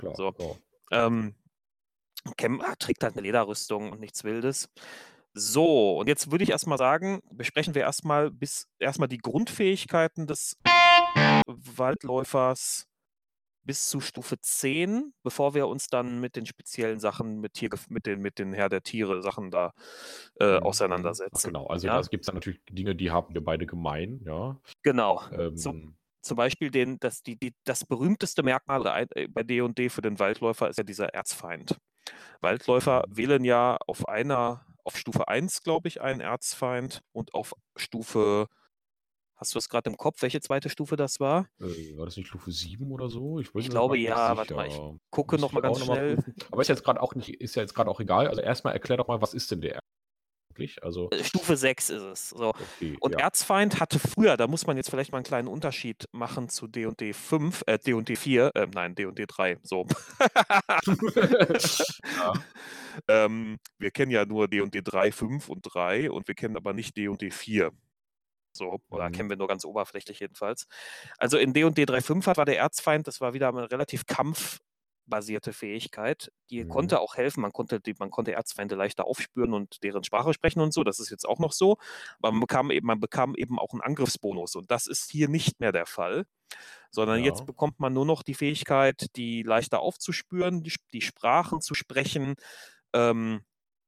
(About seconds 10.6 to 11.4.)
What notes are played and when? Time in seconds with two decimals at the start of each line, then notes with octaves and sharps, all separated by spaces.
10.67 F4
11.16 D2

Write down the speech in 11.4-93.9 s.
Waldläufers bis zu Stufe 10, bevor wir uns dann mit den speziellen Sachen, mit, Tier, mit, den, mit den Herr der Tiere Sachen da äh, mhm, mhm. auseinandersetzen. Ach, genau, also ja? da gibt es dann natürlich Dinge, die haben wir beide gemein, ja. Genau. Ähm, zum, zum Beispiel den, das, die, die, das berühmteste Merkmal äh, bei D&D für den Waldläufer ist ja dieser Erzfeind. Waldläufer mhm. wählen ja auf einer, auf Stufe 1, glaube ich, einen Erzfeind und auf Stufe Hast du das gerade im Kopf, welche zweite Stufe das war? Äh, war das nicht Stufe 7 oder so? Ich, ich glaube ja, warte mal, ich gucke nochmal ganz schnell. Noch Aber ist jetzt gerade auch nicht, ist ja jetzt gerade auch egal. Also erstmal erklär doch mal, was ist denn der eigentlich? Also äh, Stufe 6 ist es. So. Okay, und ja. Erzfeind hatte früher, da muss man jetzt vielleicht mal einen kleinen Unterschied machen zu D&D 5, äh, D&D 4, äh, nein, D&D 3, so. ja. ähm, wir kennen ja nur D&D 3, 5 und 3 und wir kennen aber nicht D&D 4. So, oder mhm. kennen wir nur ganz oberflächlich jedenfalls. Also in D&D 3.5 war der Erzfeind, das war wieder eine relativ kampfbasierte Fähigkeit. Die mhm. konnte auch helfen, man konnte, die, man konnte Erzfeinde leichter aufspüren und deren Sprache sprechen und so, das ist jetzt auch noch so. Aber man bekam eben, man bekam eben auch einen Angriffsbonus und das ist hier nicht mehr der Fall. Sondern ja. jetzt bekommt man nur noch die Fähigkeit, die leichter aufzuspüren, die, die Sprachen zu sprechen, ähm,